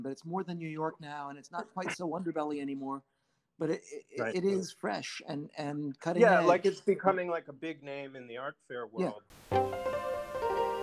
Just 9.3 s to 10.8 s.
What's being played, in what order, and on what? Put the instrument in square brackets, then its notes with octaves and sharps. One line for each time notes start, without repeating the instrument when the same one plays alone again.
[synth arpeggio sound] G2 G3 C4 [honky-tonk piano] C5
[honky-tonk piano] F5
C5
D5
C5
C5
A#4
G4
A#4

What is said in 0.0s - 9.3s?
but it's more than New York now, and it's not quite so underbelly anymore. But it, it, Right. it is fresh and and cutting Yeah, edge. like it's becoming like a big name in the art fair world, yeah.